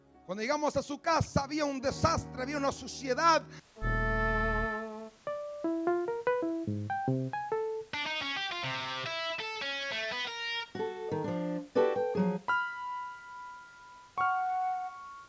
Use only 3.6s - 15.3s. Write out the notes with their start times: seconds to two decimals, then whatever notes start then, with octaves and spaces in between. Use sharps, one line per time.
3.82 D#1 A3 A4
5.27 D5
5.64 E4
5.87 F4
6.08 A#4
6.27 B4
6.42 E4
6.67 G#2
6.90 G5
7.08 C3
7.33 G#5
7.52 A4
7.94 D4
8.06 D#4
8.22 C#4
8.37 G4
8.52 F4
8.64 C3
9.06 E4
9.40 A4
9.62 C#4
9.91 A3
10.12 B3
10.27 A#4
10.75 F#4 A4
11.11 D#3
11.24 F3 D4
11.75 E4 F#4 G4 A4 B4 D5
11.96 G5
12.15 F3 F#3 G#4
12.48 B5 F6
14.18 F#5 C#6 F6